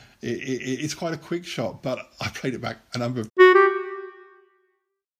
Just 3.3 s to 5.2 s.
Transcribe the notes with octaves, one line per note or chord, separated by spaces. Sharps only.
F#4
G4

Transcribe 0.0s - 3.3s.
it, it, it's quite a quick shot, but I played it back a number of